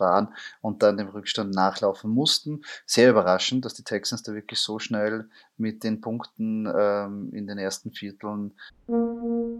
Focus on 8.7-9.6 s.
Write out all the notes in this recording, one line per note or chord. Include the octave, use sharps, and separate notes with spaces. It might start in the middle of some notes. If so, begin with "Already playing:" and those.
A#3
A#3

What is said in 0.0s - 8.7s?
waren und dann dem Rückstand nachlaufen mussten. Sehr überraschend, dass die Texans da wirklich so schnell mit den Punkten ähm, in den ersten Vierteln